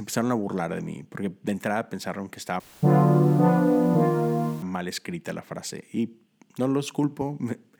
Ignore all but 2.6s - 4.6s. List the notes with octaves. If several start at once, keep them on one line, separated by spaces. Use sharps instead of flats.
D3 F#3 B3 F4
F3 B3 D4
D#3 A#3 F4